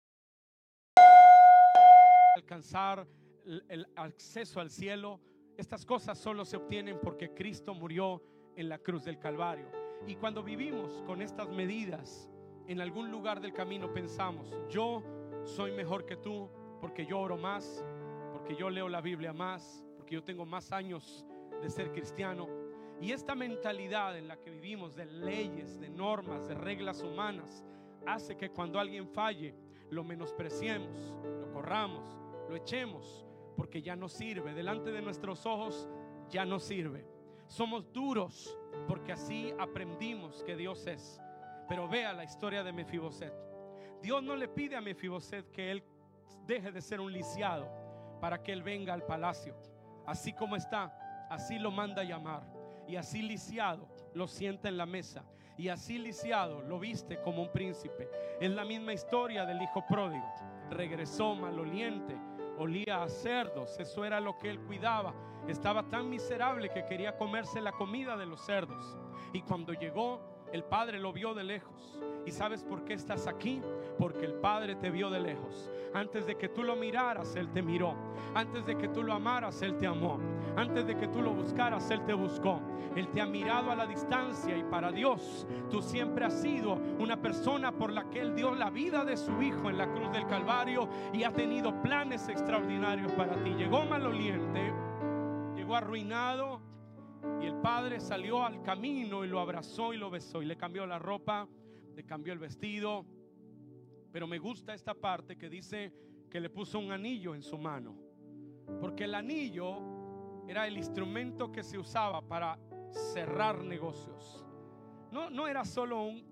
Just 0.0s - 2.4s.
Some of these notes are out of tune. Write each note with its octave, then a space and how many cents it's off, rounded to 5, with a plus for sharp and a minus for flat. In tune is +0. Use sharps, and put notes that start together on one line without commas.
F#5 -40
F#5 -35